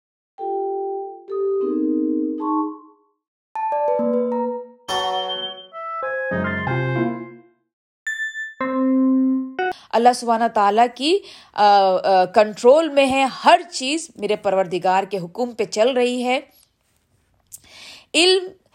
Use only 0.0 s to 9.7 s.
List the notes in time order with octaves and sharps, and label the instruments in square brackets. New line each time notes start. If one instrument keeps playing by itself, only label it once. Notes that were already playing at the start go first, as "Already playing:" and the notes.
[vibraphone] F4 G4 A4 G5
G4 A4 D#6
B3 C4 D#4 G#4 A#4
D#4 G#4 A5 C6 C#6
[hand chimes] A5
D5
B4
A#3
B4
A#5
[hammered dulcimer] F#3 [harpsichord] F#4 A4 B4 [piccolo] G7
[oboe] E5
[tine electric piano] C5 [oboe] G#5
[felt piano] F#2 C#3 G#3 [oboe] D#4
[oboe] C6 [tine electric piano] F6 A6
[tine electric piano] C3 F4 [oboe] C5 [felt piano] G#5
[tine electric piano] A#3 E4 F4
[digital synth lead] A6
C4
F#4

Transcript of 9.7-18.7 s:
اللہ سبحانہ تعالیٰ کی کنٹرول میں ہے۔ ہر چیز میرے پروردگار کے حکم پہ چل رہی ہے۔ علم